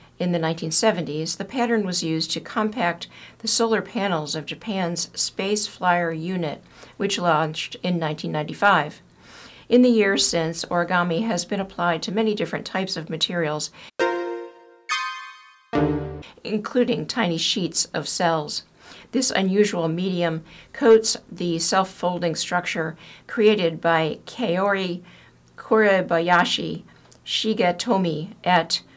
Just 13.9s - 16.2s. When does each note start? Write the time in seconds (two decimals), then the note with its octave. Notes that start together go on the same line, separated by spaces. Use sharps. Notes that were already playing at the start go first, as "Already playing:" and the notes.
14.00 F4 A#4 C5
14.89 C6 C#6 D#6 G6 A6 C#7
15.73 D#2 D3 A#3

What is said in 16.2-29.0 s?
including tiny sheets of cells. This unusual medium coats the self folding structure created by Kaori Kuribayashi Shigetomi at